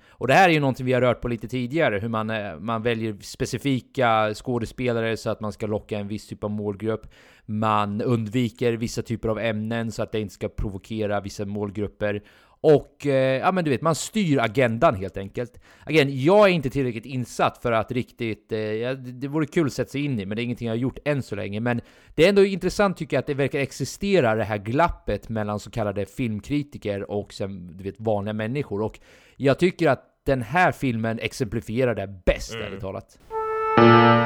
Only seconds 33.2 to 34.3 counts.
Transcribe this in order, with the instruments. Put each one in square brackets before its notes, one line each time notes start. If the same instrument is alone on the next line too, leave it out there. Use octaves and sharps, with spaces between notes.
[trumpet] A4
[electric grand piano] A#2